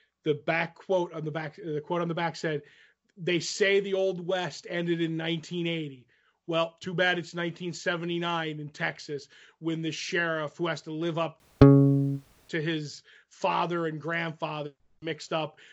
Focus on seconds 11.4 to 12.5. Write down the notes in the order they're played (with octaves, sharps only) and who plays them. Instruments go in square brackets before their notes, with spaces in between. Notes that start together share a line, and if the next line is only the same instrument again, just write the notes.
[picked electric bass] C#3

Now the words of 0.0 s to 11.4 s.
the back quote on the back. The quote on the back said, "They say the Old West ended in 1980." Well, too bad it's 1979 in Texas when the sheriff who has to live up